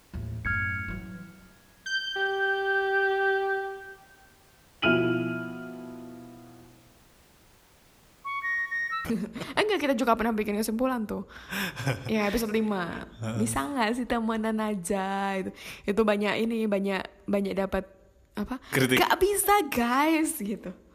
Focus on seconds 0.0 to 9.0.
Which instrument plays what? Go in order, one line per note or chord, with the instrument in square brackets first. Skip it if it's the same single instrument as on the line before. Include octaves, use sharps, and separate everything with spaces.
[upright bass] A1 D#2
[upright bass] F#2 A2 [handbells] F6 G#6 C#7
[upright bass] E3 F#3
[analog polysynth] G6
[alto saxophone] G4
[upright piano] B2 F3 E4 F6 D#7 F#7
[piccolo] C#6
A#6
A#6
E6